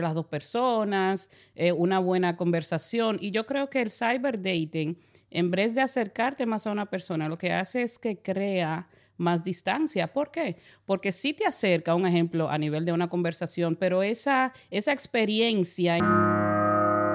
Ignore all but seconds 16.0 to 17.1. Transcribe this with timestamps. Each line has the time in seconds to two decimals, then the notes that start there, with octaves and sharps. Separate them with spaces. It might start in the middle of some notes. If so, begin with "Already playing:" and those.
Already playing: G#2 F3